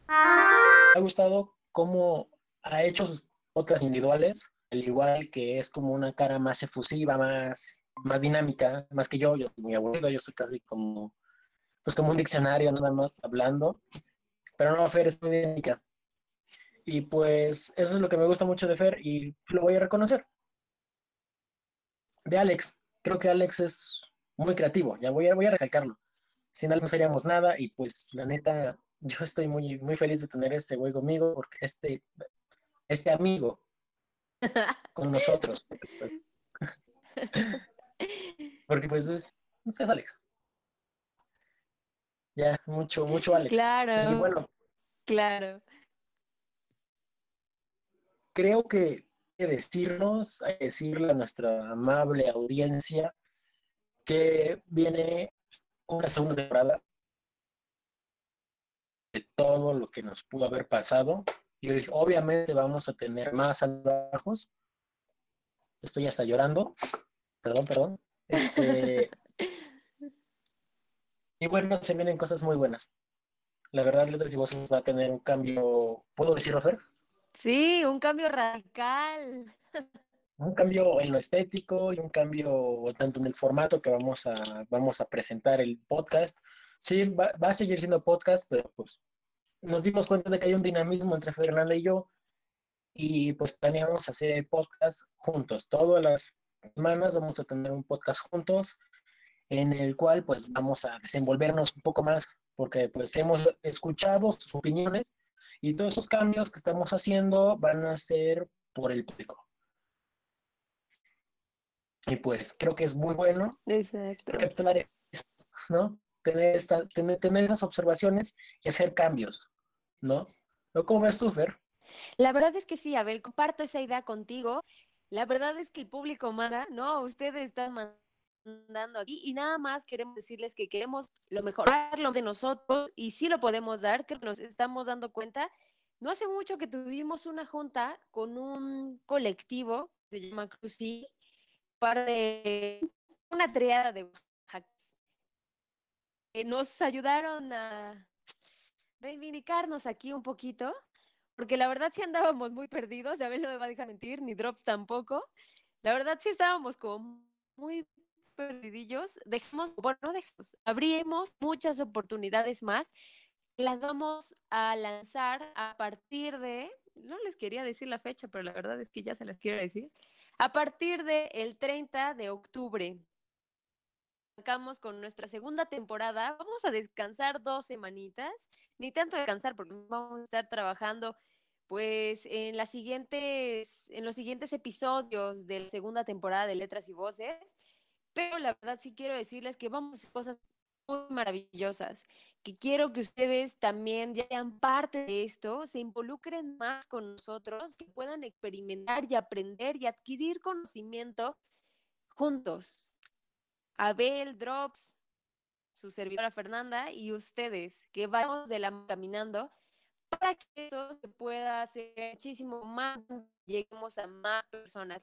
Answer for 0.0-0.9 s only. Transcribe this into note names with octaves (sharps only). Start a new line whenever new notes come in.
D#4
F4
G4
A#4
C5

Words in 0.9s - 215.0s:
ha gustado cómo ha hecho sus podcasts individuales, al igual que es como una cara más efusiva, más más dinámica, más que yo, yo soy muy aburrido, yo soy casi como, pues como un diccionario nada más hablando, pero no, Fer es muy dinámica. Y pues eso es lo que me gusta mucho de Fer y lo voy a reconocer. De Alex, creo que Alex es muy creativo, ya voy a, voy a recalcarlo. Sin Alex no seríamos nada y pues la neta, yo estoy muy, muy feliz de tener este güey conmigo, porque este, este amigo con nosotros. Pues, porque pues es, no sé, Alex. Ya, mucho, mucho Alex. Claro. Y bueno. Claro. Creo que hay que decirnos, hay que decirle a nuestra amable audiencia que viene una segunda temporada de todo lo que nos pudo haber pasado. Y obviamente vamos a tener más bajos. Estoy hasta llorando. Perdón, perdón. Este, y bueno, se vienen cosas muy buenas. La verdad, Letras y Voces va a tener un cambio, ¿puedo decirlo, Fer? Sí, un cambio radical. Un cambio en lo estético y un cambio tanto en el formato que vamos a, vamos a presentar el podcast. Sí, va, va a seguir siendo podcast, pero pues nos dimos cuenta de que hay un dinamismo entre Fernanda y yo y pues planeamos hacer el podcast juntos. Todas las semanas vamos a tener un podcast juntos en el cual pues vamos a desenvolvernos un poco más porque pues hemos escuchado sus opiniones y todos esos cambios que estamos haciendo van a ser por el público. Y pues creo que es muy bueno Exacto. ¿no? Tener, esta, tener, tener esas observaciones y hacer cambios, ¿no? ¿Cómo ves tú, Fer? La verdad es que sí, Abel, comparto esa idea contigo. La verdad es que el público manda, ¿no? Ustedes están mandando aquí y nada más queremos decirles que queremos lo mejor lo de nosotros y sí lo podemos dar, que nos estamos dando cuenta. No hace mucho que tuvimos una junta con un colectivo, se llama Cruci, para una triada de hackers. nos ayudaron a reivindicarnos aquí un poquito porque la verdad sí andábamos muy perdidos, ya ven, no me va a dejar mentir, ni Drops tampoco. La verdad sí estábamos como muy perdidillos. Dejamos, bueno, no dejamos, abrimos muchas oportunidades más. Las vamos a lanzar a partir de, no les quería decir la fecha, pero la verdad es que ya se las quiero decir, a partir del el 30 de octubre. Arrancamos con nuestra segunda temporada. Vamos a descansar dos semanitas, ni tanto descansar porque vamos a estar trabajando pues en las siguientes, en los siguientes episodios de la segunda temporada de Letras y Voces. Pero la verdad sí quiero decirles que vamos a hacer cosas muy maravillosas, que quiero que ustedes también ya sean parte de esto, se involucren más con nosotros, que puedan experimentar y aprender y adquirir conocimiento juntos. Abel, Drops, su servidora Fernanda y ustedes, que vamos de la caminando para que esto se pueda hacer muchísimo más, lleguemos a más personas.